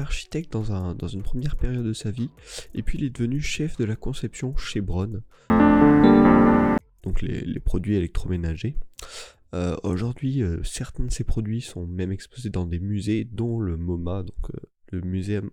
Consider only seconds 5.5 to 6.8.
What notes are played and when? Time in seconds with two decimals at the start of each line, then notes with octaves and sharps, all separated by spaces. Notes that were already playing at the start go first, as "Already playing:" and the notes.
Already playing: F2 A3
5.60 D4
5.81 D3
6.04 G3 A#3
6.25 F2
6.46 D4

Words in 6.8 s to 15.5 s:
donc les, produits électroménagers. Euh, Aujourd'hui, euh, certains de ces produits sont même exposés dans des musées, dont le MoMA, donc euh, le Museum